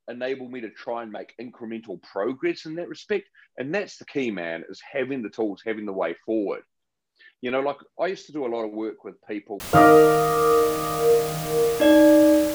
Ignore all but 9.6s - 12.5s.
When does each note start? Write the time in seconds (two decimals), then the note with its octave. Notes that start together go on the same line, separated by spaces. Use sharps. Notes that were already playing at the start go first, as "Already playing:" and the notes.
9.73 D#3 A#4 D5 D#5 F5
11.80 D#4 D5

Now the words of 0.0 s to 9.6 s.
enable me to try and make incremental progress in that respect. And that's the key, man, is having the tools, having the way forward. You know, like I used to do a lot of work with people